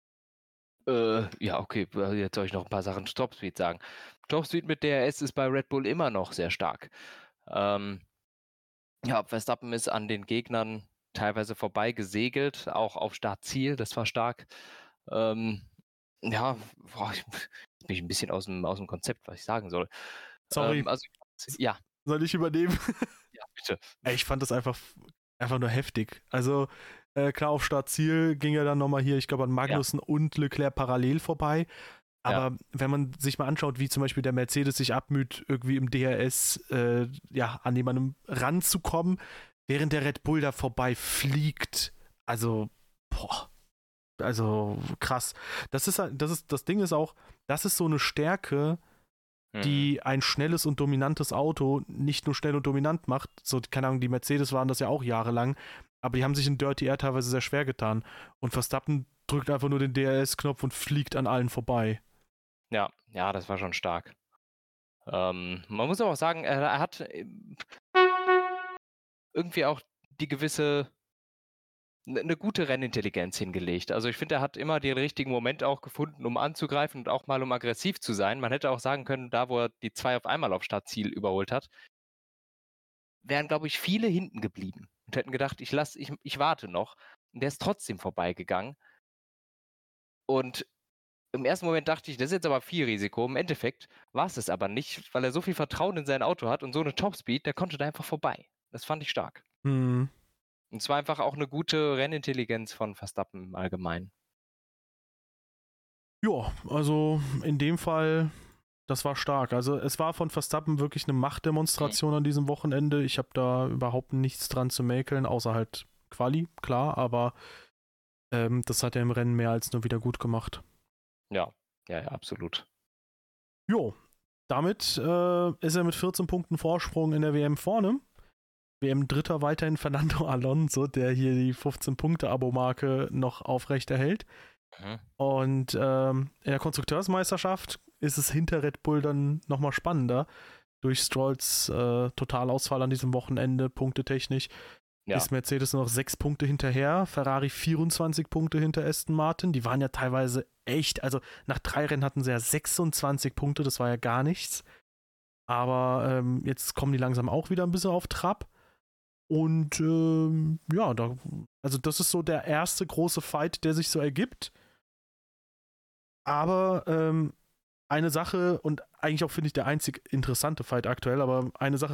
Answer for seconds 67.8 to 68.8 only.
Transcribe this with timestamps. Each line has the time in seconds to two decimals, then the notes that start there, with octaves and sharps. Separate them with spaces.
67.95 F#4
68.28 F#4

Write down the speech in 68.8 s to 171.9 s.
irgendwie auch die gewisse eine gute Rennintelligenz hingelegt. Also ich finde, er hat immer den richtigen Moment auch gefunden, um anzugreifen und auch mal um aggressiv zu sein. Man hätte auch sagen können, da wo er die zwei auf einmal auf Startziel überholt hat, wären, glaube ich, viele hinten geblieben und hätten gedacht, ich lass, ich, ich warte noch. Und der ist trotzdem vorbeigegangen. Und im ersten Moment dachte ich, das ist jetzt aber viel Risiko. Im Endeffekt war es es aber nicht, weil er so viel Vertrauen in sein Auto hat und so eine Topspeed, der konnte da einfach vorbei. Das fand ich stark. Mhm. Und zwar einfach auch eine gute Rennintelligenz von Verstappen im Allgemeinen. Ja, also in dem Fall, das war stark. Also es war von Verstappen wirklich eine Machtdemonstration mhm. an diesem Wochenende. Ich habe da überhaupt nichts dran zu mäkeln, außer halt Quali, klar, aber ähm, das hat er im Rennen mehr als nur wieder gut gemacht. Ja, ja, ja, absolut. Jo, damit äh, ist er mit 14 Punkten Vorsprung in der WM vorne. WM-Dritter weiterhin Fernando Alonso, der hier die 15-Punkte-Abo-Marke noch aufrechterhält. Mhm. Und ähm, in der Konstrukteursmeisterschaft ist es hinter Red Bull dann nochmal spannender. Durch Strolls äh, Totalausfall an diesem Wochenende, punktetechnisch, ja. ist Mercedes noch sechs Punkte hinterher, Ferrari 24 Punkte hinter Aston Martin. Die waren ja teilweise echt, also nach drei Rennen hatten sie ja 26 Punkte, das war ja gar nichts. Aber ähm, jetzt kommen die langsam auch wieder ein bisschen auf Trab. Und ähm, ja, da, also das ist so der erste große Fight, der sich so ergibt. Aber ähm, eine Sache und eigentlich auch finde ich der einzig interessante Fight aktuell, aber eine Sache